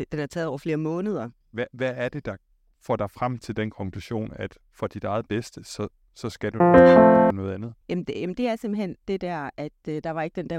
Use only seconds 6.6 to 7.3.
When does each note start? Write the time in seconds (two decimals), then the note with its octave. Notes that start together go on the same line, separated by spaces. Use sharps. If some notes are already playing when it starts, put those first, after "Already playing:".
Already playing: F3
6.74 C4
6.96 A3